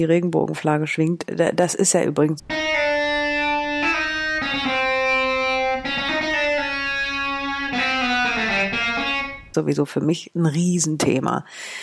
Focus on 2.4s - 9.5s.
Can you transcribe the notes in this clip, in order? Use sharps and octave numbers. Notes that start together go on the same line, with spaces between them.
D#4
D4
E4
D#4
C#4
C#4
C4
C#4
C#4
D#4
D#4
D4
C#4
B3
C4
B3
A#3
A3
G3
A#3
C#4